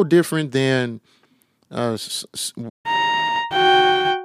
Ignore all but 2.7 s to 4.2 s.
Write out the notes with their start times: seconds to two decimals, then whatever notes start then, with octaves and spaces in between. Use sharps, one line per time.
2.87 A#5
3.53 F#4 G5